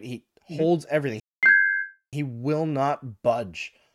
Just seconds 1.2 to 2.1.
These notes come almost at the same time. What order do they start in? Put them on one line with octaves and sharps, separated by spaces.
C7 G6 G#6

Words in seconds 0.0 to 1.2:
He Mhm. holds everything.